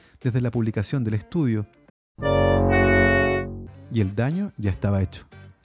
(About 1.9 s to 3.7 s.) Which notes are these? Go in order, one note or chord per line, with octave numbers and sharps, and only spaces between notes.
F#1 C#3 A#4 D5
A3 F#4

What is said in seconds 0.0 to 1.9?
desde la publicación del estudio